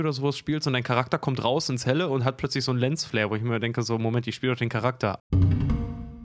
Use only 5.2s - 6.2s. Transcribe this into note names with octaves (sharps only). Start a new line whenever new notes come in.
F#2
D#3
B3
C#3
A#3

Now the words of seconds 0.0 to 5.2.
oder sowas spielst und dein Charakter kommt raus ins Helle und hat plötzlich so einen Lensflare, wo ich mir denke, so, Moment, ich spiele doch den Charakter.